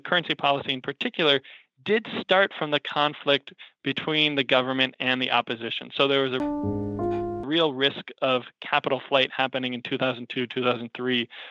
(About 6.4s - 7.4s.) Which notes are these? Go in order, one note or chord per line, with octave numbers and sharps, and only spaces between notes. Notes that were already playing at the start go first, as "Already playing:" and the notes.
Already playing: D4
G#2
F4